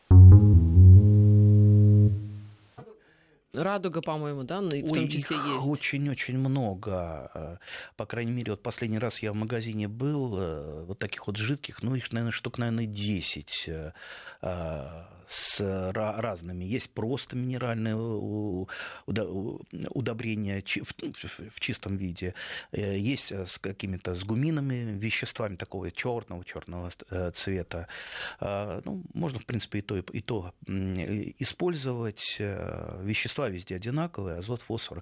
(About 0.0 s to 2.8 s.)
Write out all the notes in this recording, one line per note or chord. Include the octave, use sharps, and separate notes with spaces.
F#2
G#2
E2
F#2
G#2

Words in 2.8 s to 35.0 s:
Радуга, по-моему, да, в том Ой, числе есть. Очень-очень много. Э, по крайней мере, вот последний раз я в магазине был, э, вот таких вот жидких, ну, их, наверное, штук, наверное, 10 э, с разными. Есть просто минеральные удобрения в чистом виде, есть с какими-то с гуминами, веществами такого черного черного цвета. Ну, можно, в принципе, и то, и то использовать вещества вещества везде одинаковые, азот, фосфор,